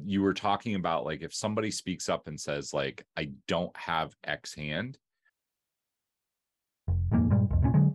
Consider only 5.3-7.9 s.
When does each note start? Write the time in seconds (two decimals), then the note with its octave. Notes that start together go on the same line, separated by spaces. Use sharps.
6.88 F1
7.12 D#1 F2 G#2 A#3
7.31 G2 A#2 G3 G#3
7.50 C2 F2
7.62 D#1 C2 A#2 C#4
7.74 D3 F#3 G#3